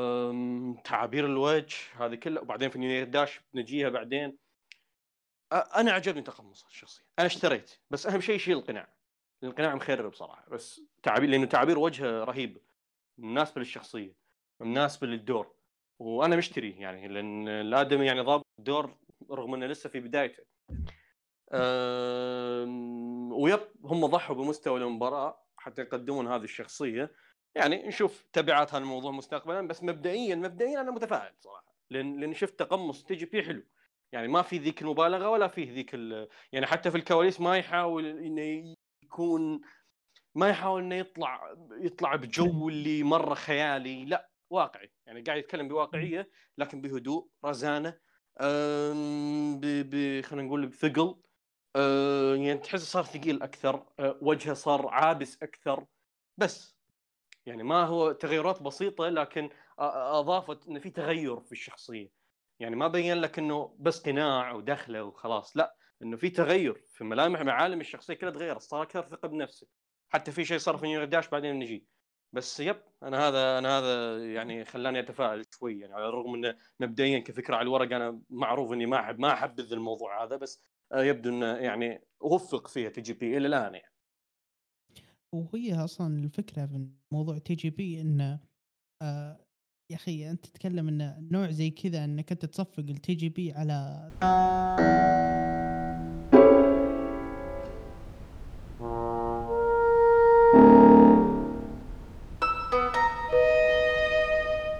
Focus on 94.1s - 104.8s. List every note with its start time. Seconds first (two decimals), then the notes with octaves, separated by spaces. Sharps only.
94.22 F#3
94.78 E2
96.32 C#4 E4 G4 A4 C5 C#5
98.80 A#2
99.49 A#4
100.53 D1
102.42 E6
102.72 B3
102.94 A#5
103.33 B4 D#5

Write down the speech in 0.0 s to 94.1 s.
تعابير الوجه هذه كلها. وبعدين في نيو داش نجيها بعدين. أنا عجبني تقمص الشخصيه أنا اشتريت بس أهم شيء شيء القناع. القناع مخرب بصراحة بس تعابير لأنه تعابير وجهه رهيب. مناسبة للشخصية مناسبة للدور. وأنا مشتري يعني لأن الآدمي يعني ضابط الدور رغم إنه لسه في بدايته. ويب هم ضحوا بمستوى المباراة حتى يقدمون هذه الشخصية. يعني نشوف تبعات هذا الموضوع مستقبلا بس مبدئيا مبدئيا أنا متفائل صراحة. لأن لأن شفت تقمص تي جي بي حلو. يعني ما في ذيك المبالغة ولا فيه ذيك يعني حتى في الكواليس ما يحاول إنه يكون ما يحاول إنه يطلع يطلع بجو اللي مرة خيالي. لا. واقعي يعني قاعد يتكلم بواقعية لكن بهدوء رزانة ب خلينا نقول بثقل يعني تحس صار ثقيل أكثر أه وجهه صار عابس أكثر. بس يعني ما هو تغيرات بسيطة لكن أضافت انه في تغير في الشخصية. يعني ما بين لك إنه بس قناع ودخلة وخلاص لا إنه في تغير في ملامح معالم الشخصية كلها تغيرت صار أكثر ثقة بنفسه. حتى في شيء صار في New Year Dash بعدين نجي. بس yep أنا هذا أنا هذا يعني خلاني أتفائل شوي يعني على الرغم إنه مبدئيا كفكرة على الورق أنا معروف إني ما أحب ما احبذ الموضوع هذا بس يبدو إنه يعني وفق فيها تي جي بي إلى الآن يعني وهي أصلا الفكرة في موضوع تي جي بي إنه آه يا أخي أنت تتكلم ان نوع زي كذا إنك أنت تصفق التي جي بي على